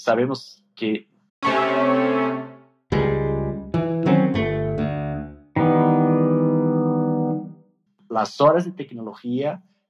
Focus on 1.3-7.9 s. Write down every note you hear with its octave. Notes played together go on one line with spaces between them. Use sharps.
C3 A3 C#4
C#2 G3 G#3
E3
D#3 F#3 C4 C#4
G1 A3
D2
D#3 E3 G3 B3